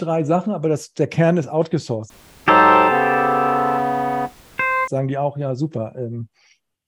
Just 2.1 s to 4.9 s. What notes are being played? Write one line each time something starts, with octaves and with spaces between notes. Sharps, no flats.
G#2 F#3 D#4 G4 A4 C5
C#3 B3
C5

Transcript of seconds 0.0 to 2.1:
drei Sachen, aber das, der Kern ist outgesourced.